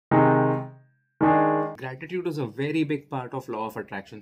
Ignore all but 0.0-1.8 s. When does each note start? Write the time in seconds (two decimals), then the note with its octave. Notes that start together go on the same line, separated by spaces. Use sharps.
0.11 C3 D#3 G#3 D#4
1.21 D#3 G#3 D4 G#4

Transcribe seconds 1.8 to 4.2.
Gratitude is a very big part of law of attraction.